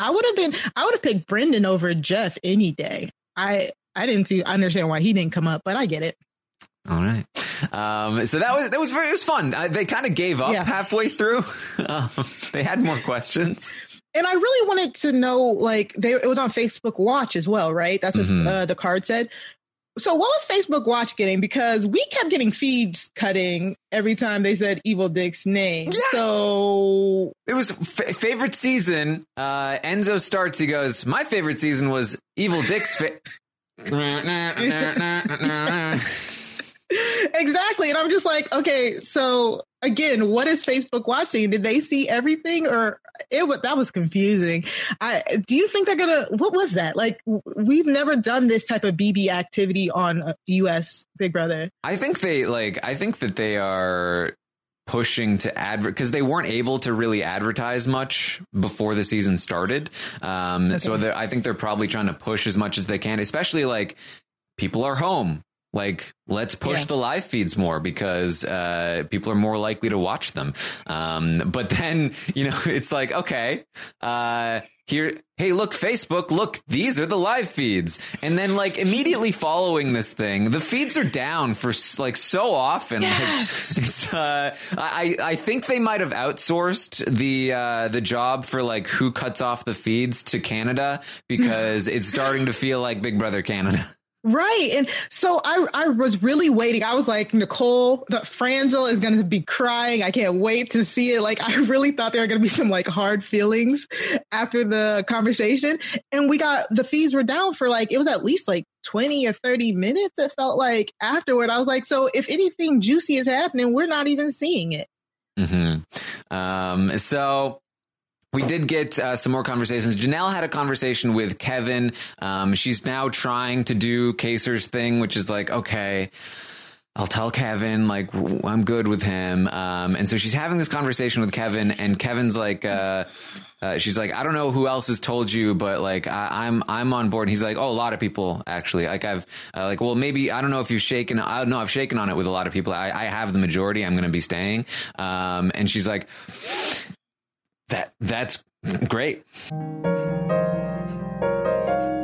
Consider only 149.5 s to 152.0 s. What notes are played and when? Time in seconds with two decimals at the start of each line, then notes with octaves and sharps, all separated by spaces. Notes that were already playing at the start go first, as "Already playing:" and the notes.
Already playing: D#3 G#3
149.60 C#4
149.84 F3 A#4 C#5
150.06 C2
150.29 C2 C5 D#5
150.52 C2
150.75 F4
150.99 G3
151.22 F4 A#4 C#5
151.45 G3 C5 D#5
151.67 D#4 C#5 F5